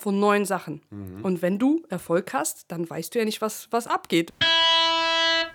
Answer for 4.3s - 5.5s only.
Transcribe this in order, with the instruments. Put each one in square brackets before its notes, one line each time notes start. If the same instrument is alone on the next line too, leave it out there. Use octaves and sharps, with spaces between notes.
[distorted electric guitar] E4